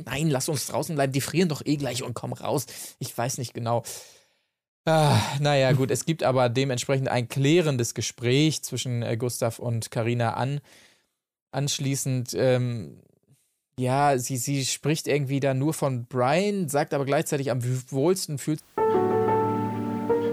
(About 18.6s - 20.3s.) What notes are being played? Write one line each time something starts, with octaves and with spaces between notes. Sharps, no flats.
A2 G3 A#3 D4 A4
F#4
A4
A4
A#4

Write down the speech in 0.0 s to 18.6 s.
Nein, lass uns draußen bleiben, die frieren doch eh gleich und kommen raus. Ich weiß nicht genau. Ah, naja, gut, es gibt aber dementsprechend ein klärendes Gespräch zwischen äh, Gustav und Karina an. Anschließend ähm, ja, sie, sie spricht irgendwie da nur von Brian, sagt aber gleichzeitig am wohlsten fühlt